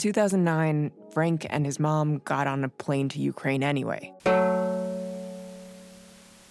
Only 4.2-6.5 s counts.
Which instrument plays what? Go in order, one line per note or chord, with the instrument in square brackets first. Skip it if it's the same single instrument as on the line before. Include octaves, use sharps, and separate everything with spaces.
[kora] F#3 A3 F#4